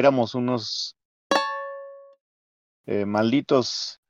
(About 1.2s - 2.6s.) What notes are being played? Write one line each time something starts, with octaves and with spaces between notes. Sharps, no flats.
C#5 A5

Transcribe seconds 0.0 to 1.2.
éramos unos